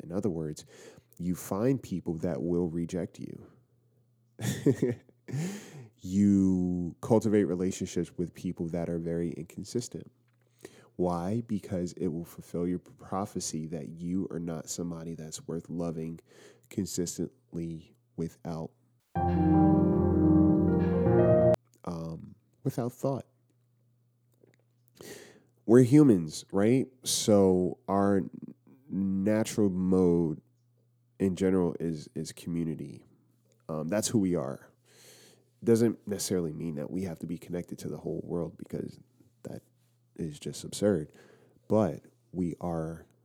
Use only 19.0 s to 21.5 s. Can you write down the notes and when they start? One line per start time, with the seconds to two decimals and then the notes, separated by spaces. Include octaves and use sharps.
19.15 F2 G5
19.35 D#3
19.54 G3
19.73 F2
19.92 F2
20.11 D#3
20.30 G3
20.49 F2
20.68 A#3 A#4
20.87 A#3
20.93 C5
21.06 A#2
21.19 D#5
21.25 A#2